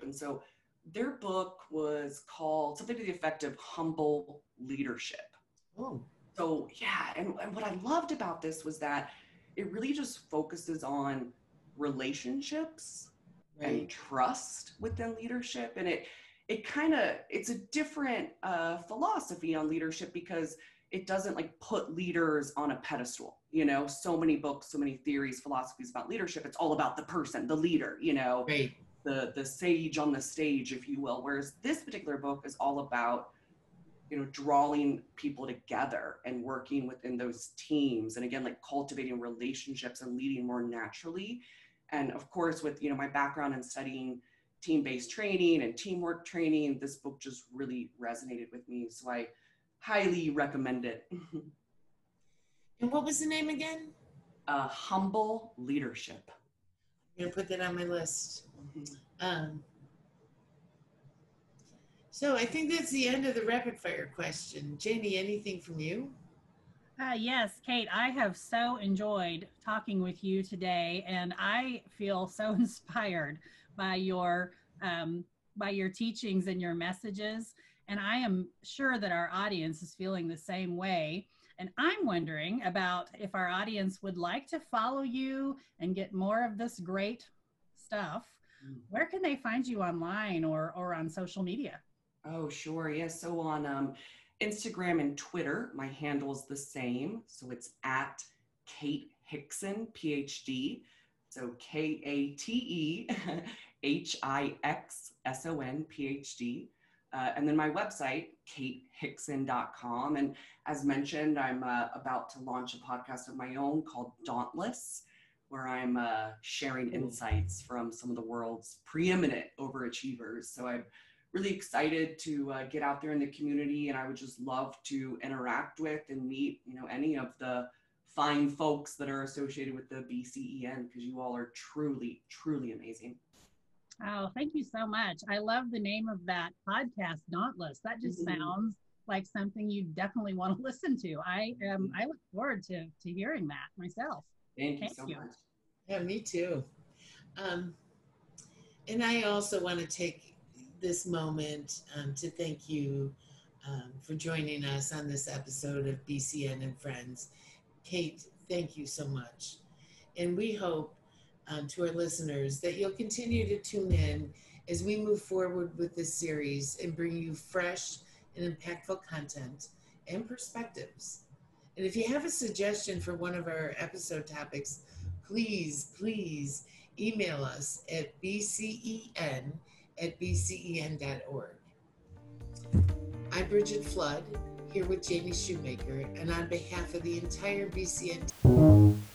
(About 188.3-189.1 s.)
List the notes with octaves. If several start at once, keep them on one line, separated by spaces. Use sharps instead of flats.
B2
D#3
G#2